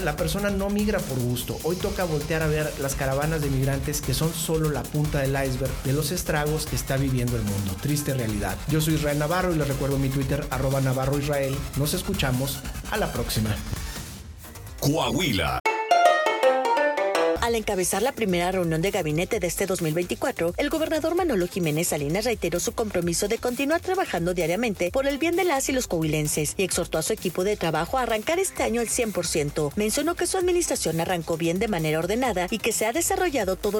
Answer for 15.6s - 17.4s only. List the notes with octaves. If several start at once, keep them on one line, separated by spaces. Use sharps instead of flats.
A4
F5
D#5
A4
C4
A#4
D4
G3
E3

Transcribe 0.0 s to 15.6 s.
la persona no migra por gusto. Hoy toca voltear a ver las caravanas de migrantes que son solo la punta del iceberg de los estragos que está viviendo el mundo. Triste realidad. Yo soy Israel Navarro y les recuerdo mi Twitter arroba Navarro Israel. Nos escuchamos a la próxima. Coahuila.